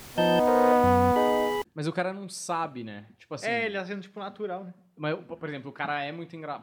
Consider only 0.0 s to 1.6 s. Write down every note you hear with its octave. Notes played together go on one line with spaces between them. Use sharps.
F3 B3 D#4 A5 G6
A#4 C5 D#5
F#2
D#4 G#4 B5